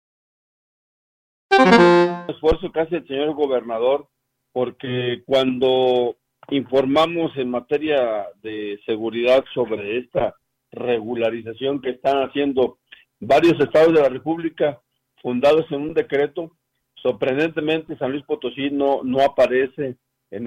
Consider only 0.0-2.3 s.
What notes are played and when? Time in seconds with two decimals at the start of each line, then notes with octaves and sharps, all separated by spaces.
1.52 G4
1.58 C4
1.65 F#3
1.71 A#3
1.78 F3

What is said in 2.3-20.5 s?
esfuerzo que hace el señor gobernador porque cuando informamos en materia de seguridad sobre esta regularización que están haciendo varios estados de la República fundados en un decreto. Sorprendentemente, San Luis Potosí no, no aparece en